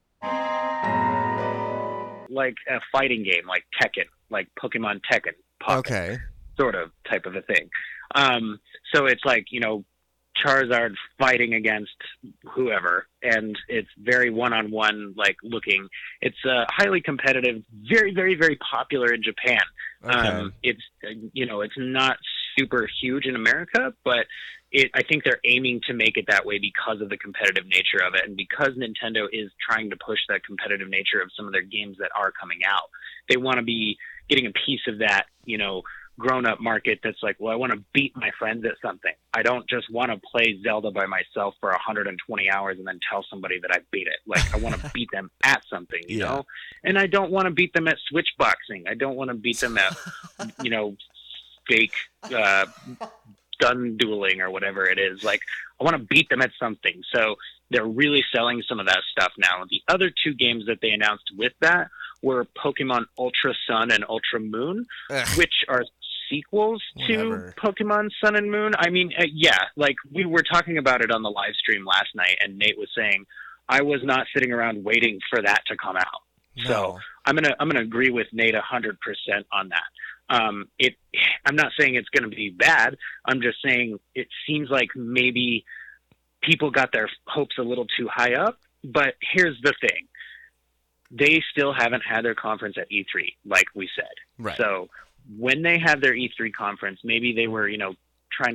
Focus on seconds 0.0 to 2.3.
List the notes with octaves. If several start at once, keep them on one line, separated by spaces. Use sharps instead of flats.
C4 D#5 G#5 A#5 C6
F#1 F#2 A2 F#3 G#3 B3 B5 A#6
B4 D5 D#5